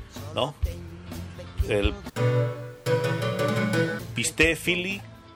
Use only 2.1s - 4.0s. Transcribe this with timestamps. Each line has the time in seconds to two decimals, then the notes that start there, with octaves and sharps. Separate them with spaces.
2.16 B2 D3
2.86 C#3 E3
3.04 C#3 E3
3.22 D3 F#3
3.39 D3 F#3
3.48 G#3
3.56 D3 F#3
3.73 E3 G#3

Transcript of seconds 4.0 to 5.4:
bistec Philly,